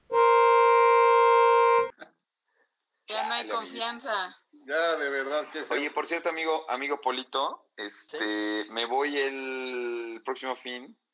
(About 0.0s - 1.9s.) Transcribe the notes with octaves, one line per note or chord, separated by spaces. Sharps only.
A#4 C5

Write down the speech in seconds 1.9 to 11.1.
Ya no hay Chale, confianza. ya, de verdad, qué feo. Oye, por cierto, amigo, amigo Polito, este, me voy el próximo fin